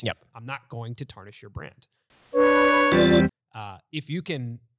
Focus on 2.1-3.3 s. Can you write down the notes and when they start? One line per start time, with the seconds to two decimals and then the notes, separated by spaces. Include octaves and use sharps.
2.34 D4 B4 C#5
2.92 E2 G3 C4 F4 D5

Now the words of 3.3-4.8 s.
Uh, if you can